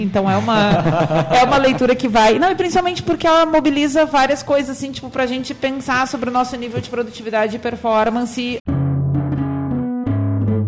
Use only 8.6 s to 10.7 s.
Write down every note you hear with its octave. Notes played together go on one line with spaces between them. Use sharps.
F2 C#3 C#4
D4
D4
C#4
B3
G#2 C#4
B3
A3